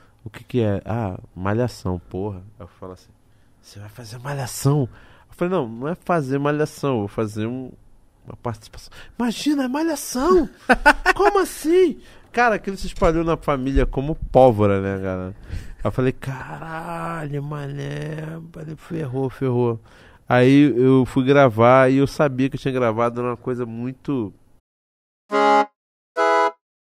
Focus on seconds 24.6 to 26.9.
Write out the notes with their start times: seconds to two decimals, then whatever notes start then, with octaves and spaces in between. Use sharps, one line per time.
25.31 G#3 C#4 G#4
26.17 E4 G#4 B4 E5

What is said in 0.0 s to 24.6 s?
O que que é? Ah, malhação, porra. Eu falo assim, você vai fazer malhação? Eu falei, não, não é fazer malhação, eu vou fazer um, uma participação. Imagina, é malhação! Como assim? Cara, aquilo se espalhou na família como pólvora, né, cara? Eu falei, caralho, mané. Falei, ferrou, ferrou. Aí eu fui gravar e eu sabia que eu tinha gravado uma coisa muito.